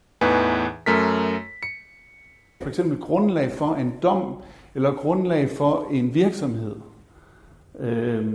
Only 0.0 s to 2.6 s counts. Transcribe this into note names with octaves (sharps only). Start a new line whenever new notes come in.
E2 A2 E3 D#4 B4 G#5
F#2 A3 A#4 B6
C#7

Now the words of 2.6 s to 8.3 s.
for eksempel grundlag for en dom, eller grundlag for en virksomhed, øh,